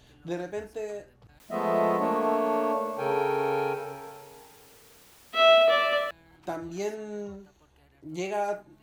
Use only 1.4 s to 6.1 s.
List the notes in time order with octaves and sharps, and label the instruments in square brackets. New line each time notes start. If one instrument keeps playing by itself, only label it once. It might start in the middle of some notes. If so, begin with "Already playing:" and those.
[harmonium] F3 G#3 A3 B3 D#5 E5
A3 A#3 D4 C#5
C#3 A4 A#4 G5 G#5
[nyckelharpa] E5
D5